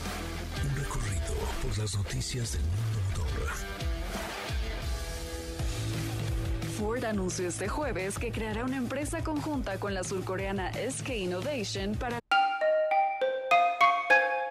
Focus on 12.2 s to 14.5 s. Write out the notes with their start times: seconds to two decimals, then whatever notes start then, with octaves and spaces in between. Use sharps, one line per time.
12.31 G5 F6 F7
12.61 D#5
12.91 G5
13.22 C5
13.51 F5 D#6 D#7
13.81 F5 C#6 C#7
14.10 C5 G#5 G#6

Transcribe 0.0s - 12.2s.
Un recorrido por las noticias del mundo motor. Ford anunció este jueves que creará una empresa conjunta con la surcoreana SK Innovation para